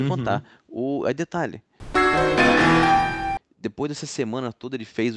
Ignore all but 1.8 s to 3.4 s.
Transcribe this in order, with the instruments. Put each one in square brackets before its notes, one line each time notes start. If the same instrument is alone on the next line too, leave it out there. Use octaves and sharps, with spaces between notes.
[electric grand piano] D4 F#4 E6 G#6 C7
D#3 F#4 C5
C#2 B3 D#4 F4 A6 D#7
D2 B2 E3
G5